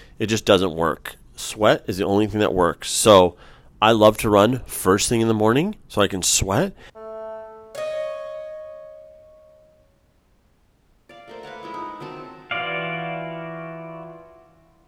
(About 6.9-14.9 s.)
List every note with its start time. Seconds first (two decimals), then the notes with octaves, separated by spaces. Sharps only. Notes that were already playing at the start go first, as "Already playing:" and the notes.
6.95 A3
7.75 C#5 D#5
11.09 D5 F5
11.28 A3 A#4 C5
11.43 B4 C#5 F5 F#5
11.63 F3 G#3 E4
11.74 D#4
12.00 D#3 F#3 C4 A5
12.51 E3 F4 F#4 D5 F5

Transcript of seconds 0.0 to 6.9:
It just doesn't work. Sweat is the only thing that works. So, I love to run first thing in the morning so I can sweat